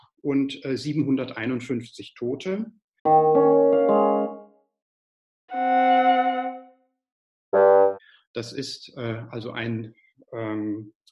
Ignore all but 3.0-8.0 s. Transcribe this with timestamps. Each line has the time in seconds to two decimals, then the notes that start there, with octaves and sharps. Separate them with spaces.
3.05 D#3
3.35 C#4
3.72 F5
3.89 G#3
5.54 C4 F#5
7.53 G2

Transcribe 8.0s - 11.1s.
Das ist äh, also ein, ähm,